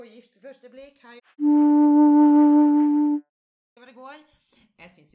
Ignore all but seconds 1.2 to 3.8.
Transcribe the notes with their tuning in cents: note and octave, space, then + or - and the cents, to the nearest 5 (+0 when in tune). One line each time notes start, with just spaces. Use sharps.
D4 +10